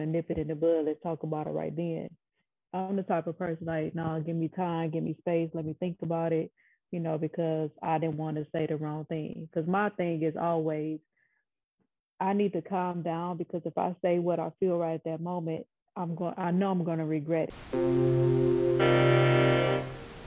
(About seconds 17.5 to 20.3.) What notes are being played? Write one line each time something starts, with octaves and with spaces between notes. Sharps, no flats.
C3 F4
A#2 D#3 G3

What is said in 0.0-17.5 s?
to nip it in the bud. Let's talk about it right then. I'm the type of person like, no, give me time, give me space, let me think about it, you know, because I didn't want to say the wrong thing. Because my thing is always, I need to calm down because if I say what I feel right at that moment, I'm going, I know I'm going to regret